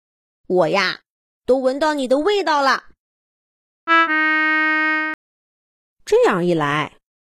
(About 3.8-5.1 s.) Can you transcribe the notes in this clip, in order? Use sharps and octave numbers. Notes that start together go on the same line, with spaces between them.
E4
D#4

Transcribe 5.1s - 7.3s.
这样一来，